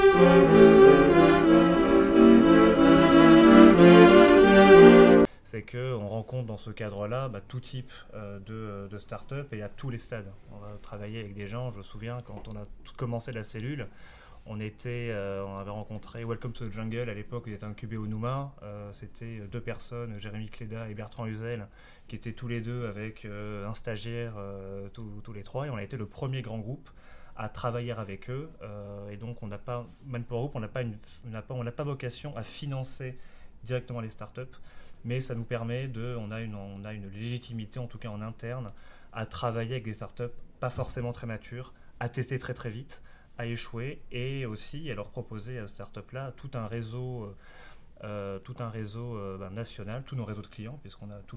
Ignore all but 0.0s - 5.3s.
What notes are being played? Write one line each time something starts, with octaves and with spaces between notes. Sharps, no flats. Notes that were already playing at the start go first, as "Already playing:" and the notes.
Already playing: G4
F3 C#4
E3 A3 C#4 G4
D3 F3 C#4 G4
E3 G3 D4 F4
F3 A#3 C#4 E4
G3 C#4
G3 A#3 C#4 E4
F3 A3 C#4 E4
E3 G3 C#4 E4
E3 A#3 C#4
G3 A#3 D4
F3 A3 C#4 F4
G3 A#3 D4
G3 D4 G4
F3 A#3 D4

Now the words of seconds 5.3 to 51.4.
c'est qu'on rencontre dans ce cadre-là bah, tout type euh, de, de start-up et à tous les stades. On va travailler avec des gens, je me souviens quand on a commencé la cellule, on, était, euh, on avait rencontré Welcome to the Jungle à l'époque, il était incubé au Nouma. Euh, C'était deux personnes, Jérémy Cléda et Bertrand Huzel, qui étaient tous les deux avec euh, un stagiaire, euh, tous les trois. Et on a été le premier grand groupe à travailler avec eux. Euh, et donc, on n'a pas, Manpower Group, on n'a pas, pas, pas vocation à financer directement les startups, mais ça nous permet de, on a une, on a une légitimité, en tout cas en interne, à travailler avec des startups pas forcément très matures, à tester très très vite, à échouer et aussi à leur proposer à ces startups-là tout un réseau. Euh, tout un réseau euh, ben, national, tous nos réseaux de clients, puisqu'on a tout